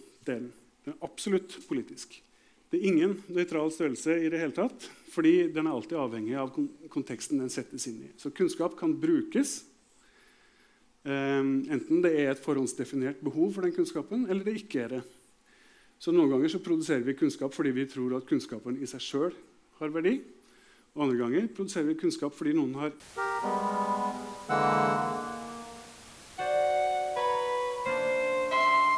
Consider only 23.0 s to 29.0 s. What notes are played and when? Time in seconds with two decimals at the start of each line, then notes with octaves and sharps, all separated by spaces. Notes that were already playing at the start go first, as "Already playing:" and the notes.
23.17 G4 A#4
23.43 G3 G#3 B3
24.49 D3 E3 G#3 A#3 F#5 E6
24.96 A#3
26.39 F#4 C5 D5 F#5
27.17 B4 C#5 A#5 B5
27.86 A#3 C#4 D4 C5
28.51 E5 C6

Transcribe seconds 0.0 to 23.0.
det er den. Den er absolutt politisk. Det er ingen nøytral størrelse i det hele tatt, fordi den er alltid avhengig av konteksten den settes inn i. Så kunnskap kan brukes um, enten det er et forhåndsdefinert behov for den kunnskapen, eller det ikke er det. Så Noen ganger så produserer vi kunnskap fordi vi tror at kunnskapen i seg sjøl har verdi. Og andre ganger produserer vi kunnskap fordi noen har